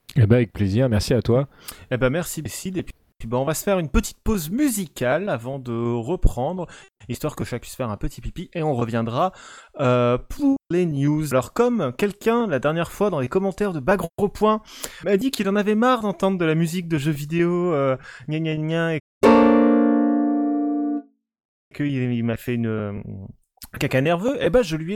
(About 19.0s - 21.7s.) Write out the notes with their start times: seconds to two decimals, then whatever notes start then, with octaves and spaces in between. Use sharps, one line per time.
19.23 A#3 D4 A4 A#4 C5 C#5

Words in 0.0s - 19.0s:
Eh ben, avec plaisir, merci à toi. Eh ben merci Bessie, et puis ben, on va se faire une petite pause musicale avant de reprendre, histoire que chacun puisse faire un petit pipi, et on reviendra euh, pour les news. Alors comme quelqu'un la dernière fois dans les commentaires de Bagro Point m'a dit qu'il en avait marre d'entendre de la musique de jeux vidéo, euh, gna gna gna, et